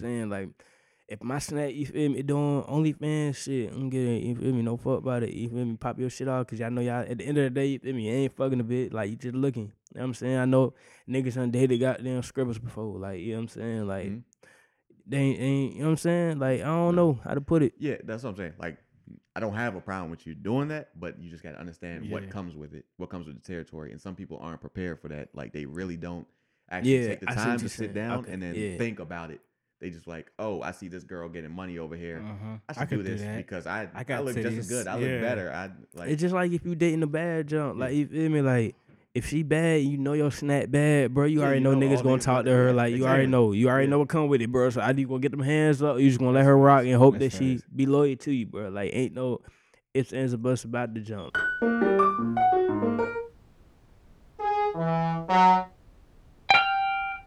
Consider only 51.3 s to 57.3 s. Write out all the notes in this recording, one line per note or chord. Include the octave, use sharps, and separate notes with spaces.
F#6
A#3
G3
D6
A#2
F#5
F#4
G#2
A#3
A#4
G#4
E3
F#3
G5 F6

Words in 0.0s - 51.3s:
I'm saying? Like if my snap, you feel me, doing OnlyFans shit, I'm getting you feel me, no fuck about it. You feel me, pop your shit off because y'all know y'all at the end of the day, you feel me, you ain't fucking a bit. Like you just looking. You know what I'm saying? I know niggas done dated goddamn scribbles before. Like, you know what I'm saying? Like Mhm. they ain't, ain't you know what I'm saying? Like, I don't know how to put it. Yeah, that's what I'm saying. Like, I don't have a problem with you doing that, but you just got to understand Yeah. what comes with it, what comes with the territory. And some people aren't prepared for that. Like, they really don't actually Yeah, take the I see what time to sit saying. down Okay, and then yeah. think about it. They just like, oh, I see this girl getting money over here. Uh-huh. I should do this that. because I I I, look just as good. I Yeah. look better. I like. it's just like if you dating a bad junk. Like you feel me? Like if she bad, you know your snap bad, bro. You Yeah, already you know, know niggas gonna talk to her. that. Like you already know. You already Yeah. know what come with it, bro. So I you gonna get them hands up. You just gonna let her rock and hope That's that she be loyal to you, bro. Like ain't no ifs ands or buts about the jump.